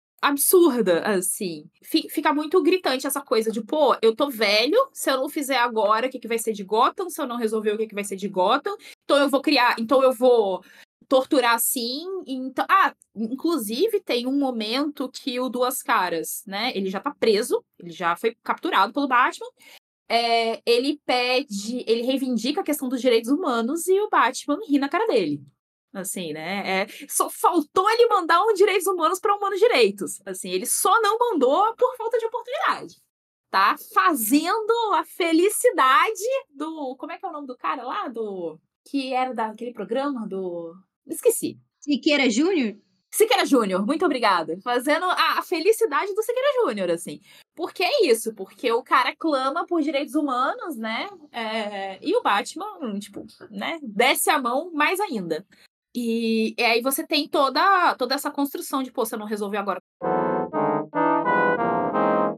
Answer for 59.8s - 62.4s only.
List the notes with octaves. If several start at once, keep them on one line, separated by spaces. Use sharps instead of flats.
G#1 E2 F#3 B3 A4 C5
D3 D#3 G#3 A3 C#4 D#4
E3 D4 D#4
E2 G2 F3 G#3 B4
A#1 E2 G2 C3 F3 A#3
E3 G#3 A#3 C4 C#4 D#4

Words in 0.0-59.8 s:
absurda, assim. Fica muito gritante essa coisa de, pô, eu tô velho, se eu não fizer agora, o que, que vai ser de Gotham? Se eu não resolver, o que, que vai ser de Gotham? Então eu vou criar, então eu vou torturar assim. Então, ah, inclusive tem um momento que o Duas Caras, né? Ele já tá preso, ele já foi capturado pelo Batman. É, ele pede, ele reivindica a questão dos direitos humanos e o Batman ri na cara dele. Assim, né? É, só faltou ele mandar um direitos humanos para humanos direitos. Assim, ele só não mandou por falta de oportunidade. Tá fazendo a felicidade do. Como é que é o nome do cara lá? Do. Que era daquele programa do. Esqueci. Siqueira Júnior? Siqueira Júnior, muito obrigada. Fazendo a, felicidade do Siqueira Júnior, assim. Por que é isso? Porque o cara clama por direitos humanos, né? É, e o Batman, tipo, né? Desce a mão mais ainda. E, e, aí você tem toda, toda essa construção de, pô, você não resolveu agora,